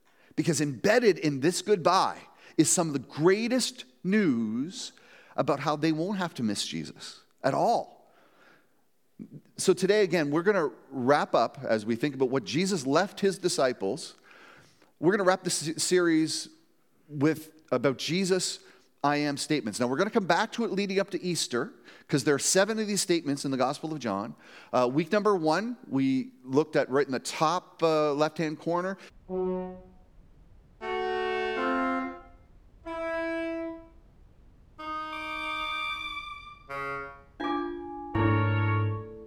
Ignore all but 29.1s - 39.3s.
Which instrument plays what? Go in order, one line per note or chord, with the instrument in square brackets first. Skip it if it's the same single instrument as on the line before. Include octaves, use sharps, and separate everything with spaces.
[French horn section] F#3
[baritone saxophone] A3 [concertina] F#4
[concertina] C4 F4 F5
[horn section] E4
[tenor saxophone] D#4
[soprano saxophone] D6
[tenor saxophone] C#3
[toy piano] D4 F4 [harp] G#5 D6
[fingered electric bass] G#2 D4 [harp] A3 D5 [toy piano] E4 [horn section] A4 A#4 C#5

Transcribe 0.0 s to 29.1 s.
Because embedded in this goodbye is some of the greatest news about how they won't have to miss Jesus at all. So, today, again, we're going to wrap up as we think about what Jesus left his disciples. We're going to wrap this series with about Jesus I am statements. Now, we're going to come back to it leading up to Easter because there are seven of these statements in the Gospel of John. Uh, week number one, we looked at right in the top uh, left hand corner